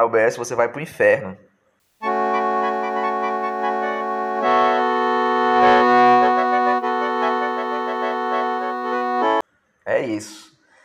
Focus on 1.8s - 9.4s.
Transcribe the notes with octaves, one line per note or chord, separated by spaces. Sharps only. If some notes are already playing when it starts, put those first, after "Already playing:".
A3 C#4 F#4 A5 C#6
B5 D6
G#5 B5
B5 D6
B5
A5 C#6
B5 D6
A5 C#6
G#5 B5
D5 F#5
B3 F#4 A4 C#5 E5
A4 C#5
A4 C#5
C#5 E5
D5 F#5
B4 D5
B3 F#4 A4 B4
D5 F#5
E5 G#5
D5 F#5
C#5 E5
B4 D5
C#5 E5
C#5 E5
C#5 E5
A4 C#5
A4
B4
C#4 E4 A4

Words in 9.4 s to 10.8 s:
É isso.